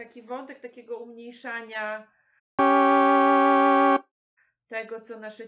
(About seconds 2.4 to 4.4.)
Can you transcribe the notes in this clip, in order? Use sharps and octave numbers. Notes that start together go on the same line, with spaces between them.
C#4 G4